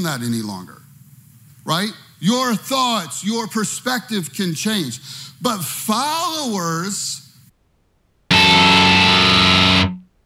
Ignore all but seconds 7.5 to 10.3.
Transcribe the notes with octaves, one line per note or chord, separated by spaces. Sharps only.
F#2 A4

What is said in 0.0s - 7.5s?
that any longer, right? Your thoughts, your perspective can change. But followers,